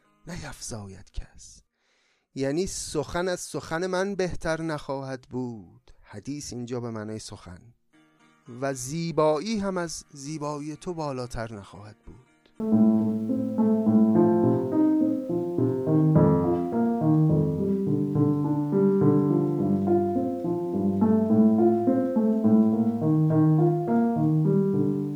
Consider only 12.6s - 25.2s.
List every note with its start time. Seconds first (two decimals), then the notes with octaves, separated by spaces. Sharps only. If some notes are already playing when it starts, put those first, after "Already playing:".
Already playing: A3
12.72 A2
13.00 A2
13.29 C4
13.58 A3
13.86 A2
14.15 F3
14.43 C3
14.72 D#4
15.01 C4
15.29 F3
15.58 C3
15.87 D#3
16.16 F2
16.44 F4
16.72 A#3
17.01 D#3
17.29 F2
17.58 G3
17.87 D3
18.15 D3
18.44 D4
18.72 G3
19.01 D3
19.30 F3
19.59 G2
19.87 F4
20.15 C4
20.44 F3
20.73 G2
21.01 A3
21.30 A2
21.58 F4
21.87 C4
22.16 A3
22.44 A2
22.73 A#3
23.01 D#3
23.30 D#3
23.58 F4
23.88 A#3
24.16 D#3
24.45 G3
24.73 D3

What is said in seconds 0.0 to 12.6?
نیفزاید کس. یعنی سخن از سخن من بهتر نخواهد بود. حدیث اینجا به معنای سخن. و زیبایی هم از زیبایی تو بالاتر نخواهد بود.